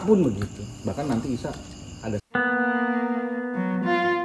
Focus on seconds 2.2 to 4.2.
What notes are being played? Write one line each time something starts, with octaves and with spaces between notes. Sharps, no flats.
A#3 B3
F#3
F4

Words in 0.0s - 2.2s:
pun begitu. Bahkan nanti Isa ada